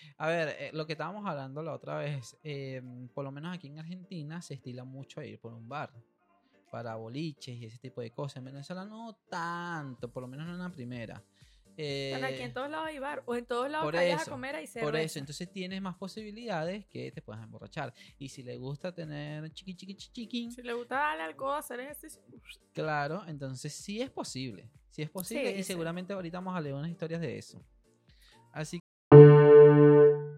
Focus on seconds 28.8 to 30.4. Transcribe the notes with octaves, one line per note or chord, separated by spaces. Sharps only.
D3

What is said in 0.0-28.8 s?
a ver, eh, lo que estábamos hablando la otra vez, eh, por lo menos aquí en Argentina se estila mucho a ir por un bar para boliches y ese tipo de cosas. En Venezuela no tanto, por lo menos no en la primera. Eh, aquí en todos lados hay bar, o en todos lados por eso, a comer hay por cerveza. eso, entonces tienes más posibilidades que te puedas emborrachar. Y si le gusta tener chiqui chiqui chiqui chiqui, Si le gusta darle alcohol, hacer ejercicio, claro, entonces sí es posible. Sí es posible Sí, y sí. seguramente ahorita vamos a leer unas historias de eso. Así